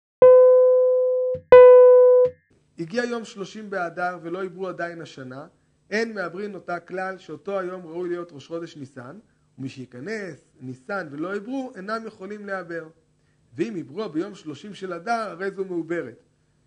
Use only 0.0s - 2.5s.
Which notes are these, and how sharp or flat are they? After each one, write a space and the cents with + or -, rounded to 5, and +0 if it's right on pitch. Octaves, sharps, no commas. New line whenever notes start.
B4 +45
B4 +20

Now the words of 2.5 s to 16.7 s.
הגיע יום שלושים באדר ולא עברו עדיין השנה, אין מעברין אותה כלל שאותו היום ראוי להיות ראש חודש ניסן, ומי שייכנס ניסן ולא עברו אינם יכולים לעבר. ואם עברוה ביום שלושים של אדר, הרי זו מעוברת.